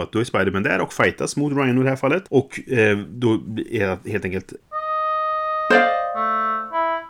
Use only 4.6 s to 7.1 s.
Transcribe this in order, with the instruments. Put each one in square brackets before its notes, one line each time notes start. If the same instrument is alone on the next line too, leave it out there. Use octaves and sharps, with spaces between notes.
[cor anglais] D#5
[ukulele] C5 D5 F5
[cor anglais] A3
E4